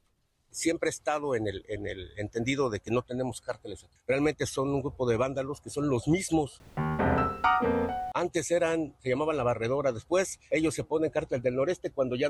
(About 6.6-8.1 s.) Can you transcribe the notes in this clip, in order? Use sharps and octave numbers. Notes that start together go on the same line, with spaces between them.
D#2
E1 C2 F2
E6
F#5 A#5 D6 D#6 F6
F2 A#3 B3
F#5